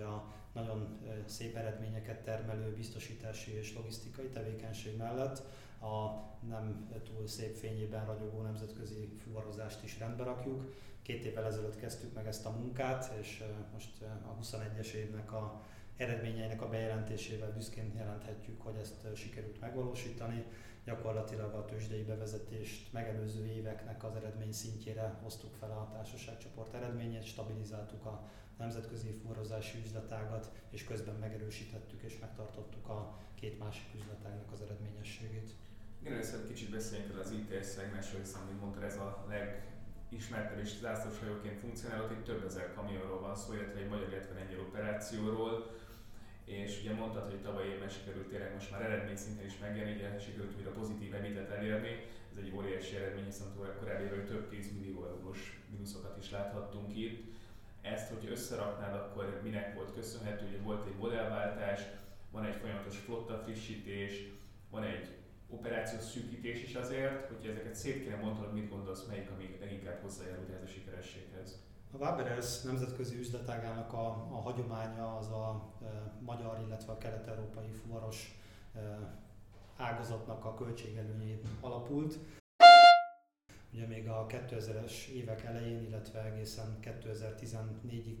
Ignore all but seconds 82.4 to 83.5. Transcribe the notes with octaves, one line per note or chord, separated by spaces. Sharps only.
F5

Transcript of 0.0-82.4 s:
a nagyon szép eredményeket termelő biztosítási és logisztikai tevékenység mellett a nem túl szép fényében ragyogó nemzetközi fuvarozást is rendbe rakjuk. Két évvel ezelőtt kezdtük meg ezt a munkát, és most a 21-es évnek a eredményeinek a bejelentésével büszkén jelenthetjük, hogy ezt sikerült megvalósítani. Gyakorlatilag a tőzsdei bevezetést megelőző éveknek az eredmény szintjére hoztuk fel a társaságcsoport eredményét, stabilizáltuk a nemzetközi forrozási üzletágat, és közben megerősítettük és megtartottuk a két másik üzletágnak az eredményességét. Igen, először kicsit beszéljünk az ITS szegmensről, hiszen, mint mondtad, ez a leg ismertebb és zászlós hajóként funkcionáló, itt több ezer kamionról van szó, illetve egy magyar, illetve lengyel operációról és ugye mondtad, hogy tavaly évben sikerült tényleg most már eredmény szinten is megjelenni, ugye sikerült újra pozitív ebitet elérni, ez egy óriási eredmény, hiszen korábbi több 10 millió eurós mínuszokat is láthattunk itt. Ezt, hogyha összeraknád, akkor minek volt köszönhető, ugye volt egy modellváltás, van egy folyamatos flotta frissítés, van egy operációs szűkítés is azért, hogyha ezeket szét kéne mondanod, mit gondolsz, melyik, ami leginkább hozzájárult ez a sikerességhez? A Waberers nemzetközi üzletágának a, a hagyománya az a e, magyar, illetve a kelet-európai fuvaros e, ágazatnak a költségelőnyén alapult.